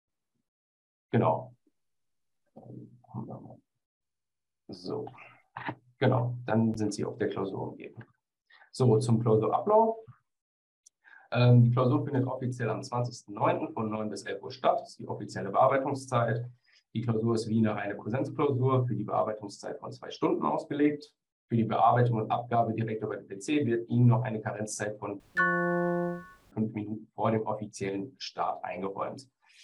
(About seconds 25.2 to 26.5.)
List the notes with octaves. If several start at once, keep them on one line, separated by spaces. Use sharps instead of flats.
F3 C#6 F#6 A6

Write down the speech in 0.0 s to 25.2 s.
Genau. So, genau, dann sind Sie auf der Klausurumgebung. So, zum Klausurablauf. Ähm, die Klausur findet offiziell am 20.09. von 9 bis 11 Uhr statt. Das ist die offizielle Bearbeitungszeit. Die Klausur ist wie eine reine Präsenzklausur für die Bearbeitungszeit von zwei Stunden ausgelegt. Für die Bearbeitung und Abgabe direkt über den PC wird Ihnen noch eine Karenzzeit von